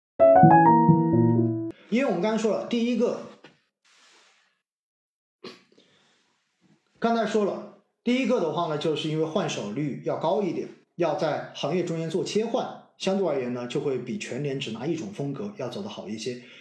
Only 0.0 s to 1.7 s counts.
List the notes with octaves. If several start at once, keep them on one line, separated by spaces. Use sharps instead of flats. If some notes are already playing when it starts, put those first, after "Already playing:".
C#4 E5
F#5
E3
G#5
A#3 A#5
E3
A#2
E4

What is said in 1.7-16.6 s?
因为我们刚才说了，第一个，刚才说了。第一个的话呢，就是因为换手率要高一点，要在行业中间做切换，相对而言呢，就会比全年只拿一种风格要走得好一些。